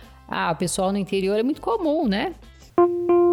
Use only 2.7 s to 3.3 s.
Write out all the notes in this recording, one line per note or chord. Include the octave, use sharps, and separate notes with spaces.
F4
F4